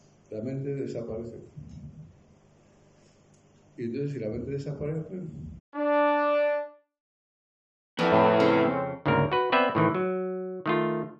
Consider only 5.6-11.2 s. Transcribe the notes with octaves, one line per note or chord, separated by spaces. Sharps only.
D4
F2 B3 E4 D5 G#5
A2 C4
C#3 C4 C#4
D2 G#2 C#3 A#3 A#4
F#4 B4
B3 C4 B4 D5 E5
A2 D#3 E3
F#3
D#3 A3 F4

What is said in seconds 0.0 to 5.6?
la mente desaparece. Y entonces si la mente desaparece,